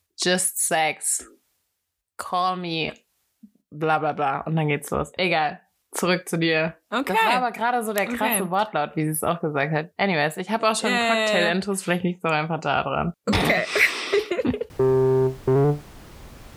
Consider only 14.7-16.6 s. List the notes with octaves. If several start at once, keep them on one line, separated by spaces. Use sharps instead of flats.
C3
C3
C#3
D3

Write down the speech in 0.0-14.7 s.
Just sex. Call me. Bla bla bla. Und dann geht's los. Egal zurück zu dir. Okay. Das war aber gerade so der krasse okay. Wortlaut, wie sie es auch gesagt hat. Anyways, ich habe auch schon yeah. Cocktail-Intros, vielleicht liegt es auch einfach da dran. Okay.